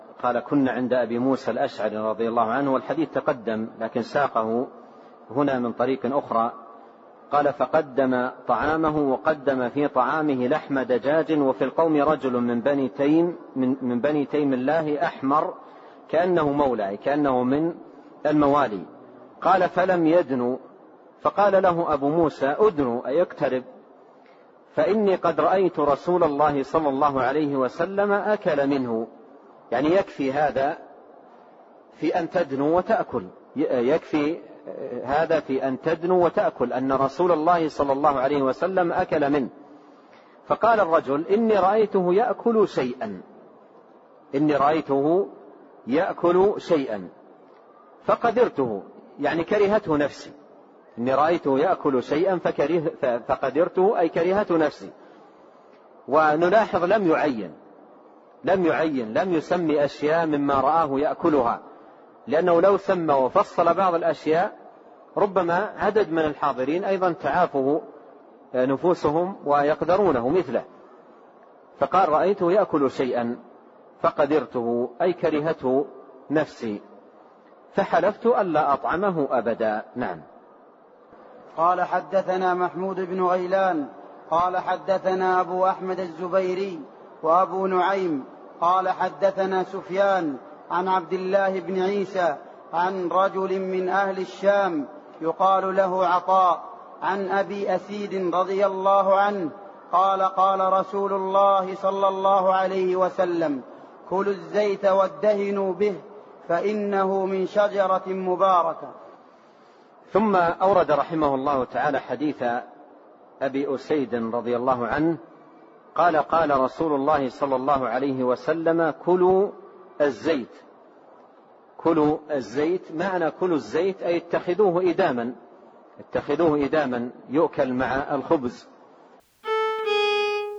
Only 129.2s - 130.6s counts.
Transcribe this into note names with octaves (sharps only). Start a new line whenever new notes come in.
A4
G#4